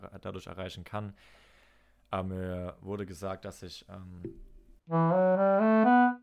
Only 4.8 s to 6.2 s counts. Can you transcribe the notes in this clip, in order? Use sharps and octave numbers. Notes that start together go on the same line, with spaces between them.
E3
F#3
G3
A3
B3